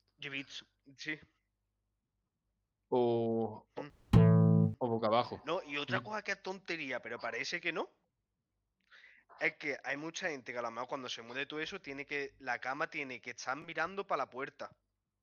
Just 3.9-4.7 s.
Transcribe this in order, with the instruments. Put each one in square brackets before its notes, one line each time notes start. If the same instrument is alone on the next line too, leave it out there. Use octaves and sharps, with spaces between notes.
[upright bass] A2 E3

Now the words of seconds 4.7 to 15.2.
o boca abajo. No, y otra Mm. cosa que es tontería, pero parece que no. Es que hay mucha gente que a lo mejor cuando se mude todo eso, tiene que. La cama tiene que estar mirando para la puerta.